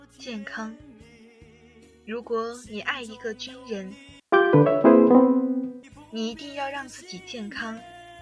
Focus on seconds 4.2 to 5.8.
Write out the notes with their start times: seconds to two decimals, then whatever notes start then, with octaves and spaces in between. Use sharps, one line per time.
4.32 F4 G4 D6 G6
4.53 D3 B4
4.66 C#5 E5
4.84 A#3 C4 E4 G#4 B4 C5
5.11 B3 C4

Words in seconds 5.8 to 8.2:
你一定要让自己健康，